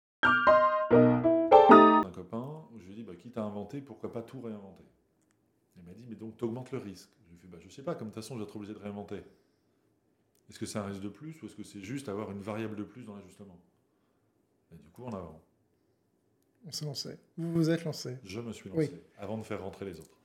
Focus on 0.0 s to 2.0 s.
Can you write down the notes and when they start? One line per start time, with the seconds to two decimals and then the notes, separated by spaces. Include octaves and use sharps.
0.23 D6 F6 G6
0.47 D#5 C6
0.91 B1 A#4 D#5
1.23 E4
1.51 G#4 A4 C5 D5 G5 A5
1.69 A3 D#4 G4 A#5 D#6 A6